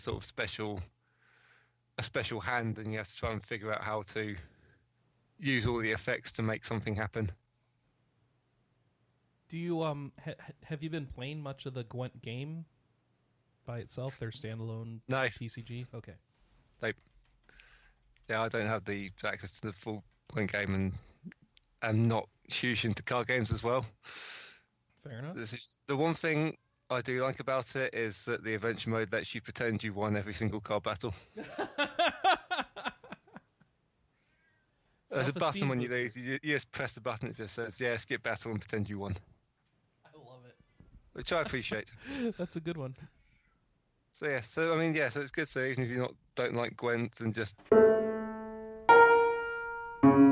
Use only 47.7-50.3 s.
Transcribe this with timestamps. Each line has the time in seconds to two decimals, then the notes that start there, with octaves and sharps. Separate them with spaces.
47.72 A3
48.89 A#4
50.03 C#3